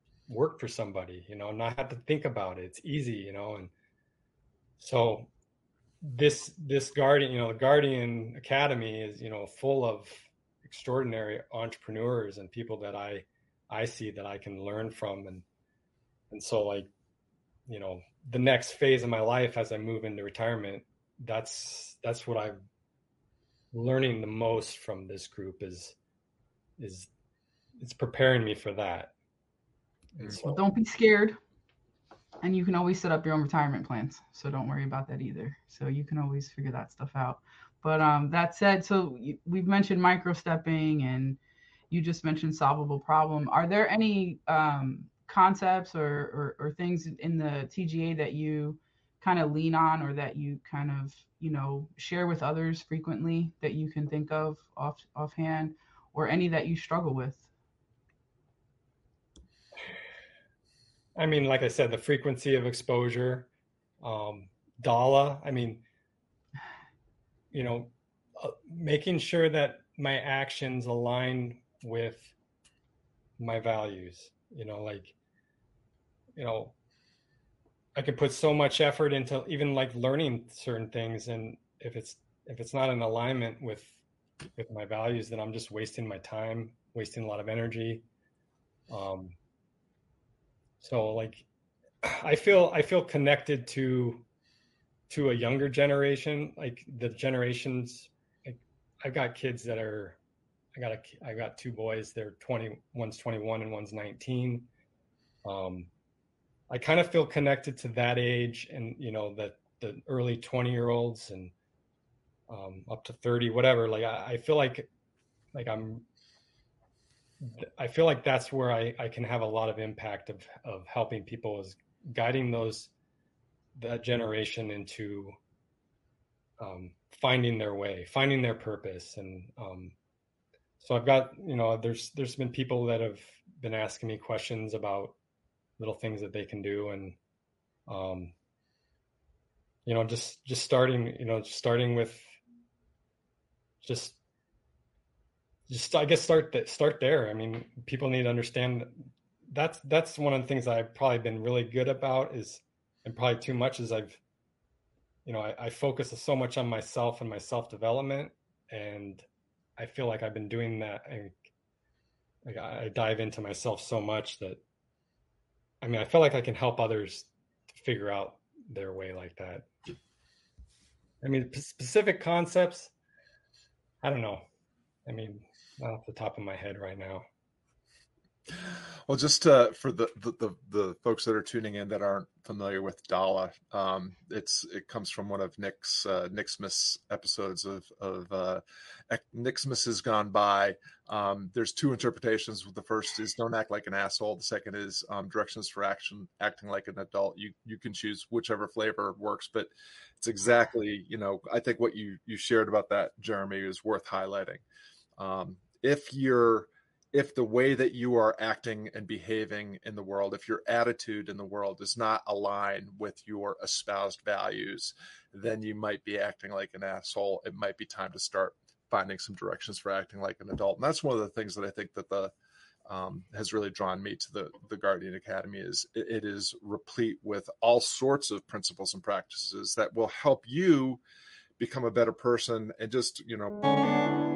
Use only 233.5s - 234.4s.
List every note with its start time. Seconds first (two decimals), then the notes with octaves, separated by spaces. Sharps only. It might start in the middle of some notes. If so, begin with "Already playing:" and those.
Already playing: G#3
233.63 D3 C#4
233.76 C#4
233.84 B3 D4
234.05 E4